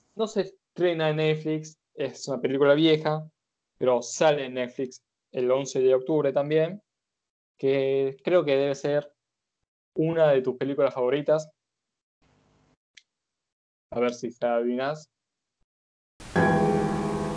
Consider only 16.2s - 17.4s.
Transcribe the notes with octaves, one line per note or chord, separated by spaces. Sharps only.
D#1 E2 G#3 G5 G#6